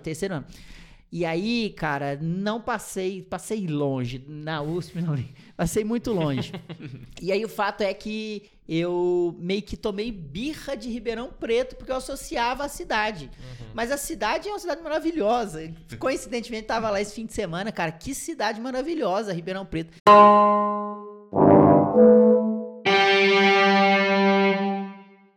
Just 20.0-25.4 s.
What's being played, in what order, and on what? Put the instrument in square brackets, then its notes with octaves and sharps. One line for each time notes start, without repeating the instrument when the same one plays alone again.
[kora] G#3
[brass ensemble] G#1 C#2 G2
A3 B4
[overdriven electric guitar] G3 G4